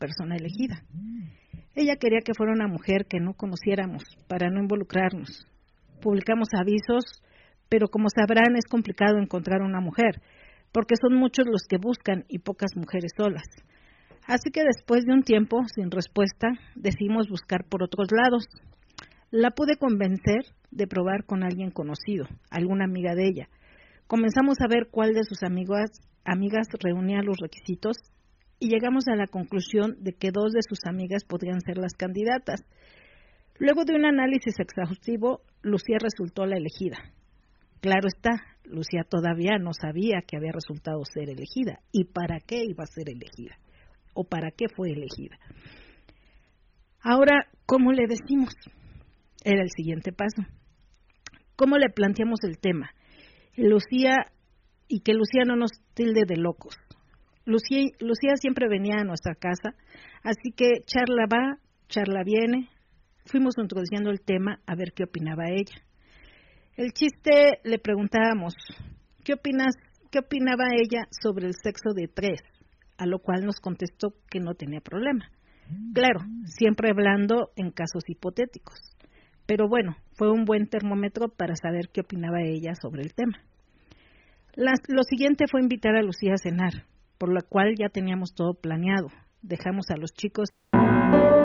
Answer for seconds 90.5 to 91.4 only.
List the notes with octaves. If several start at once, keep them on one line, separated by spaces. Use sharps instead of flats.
B1
D4